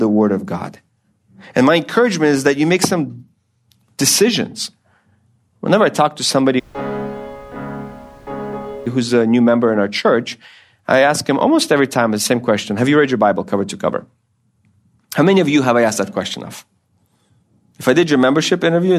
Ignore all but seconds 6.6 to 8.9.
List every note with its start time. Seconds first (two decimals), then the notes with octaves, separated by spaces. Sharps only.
6.75 C#3 G#3 B3 G#4 C#5
7.52 C#3 G#3 B3
8.27 C#3 G#3 B3 G#4 C#5
8.52 G#4 C#5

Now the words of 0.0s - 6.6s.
the Word of God. And my encouragement is that you make some decisions. Whenever I talk to somebody